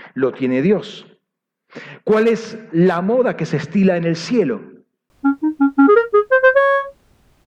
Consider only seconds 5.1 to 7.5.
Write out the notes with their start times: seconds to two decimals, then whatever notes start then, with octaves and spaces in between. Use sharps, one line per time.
5.25 C#4
5.43 D#4
5.61 C#4
5.78 C#4
5.88 G#4
5.96 A#4
6.14 G#4
6.31 C5
6.43 C5
6.56 C#5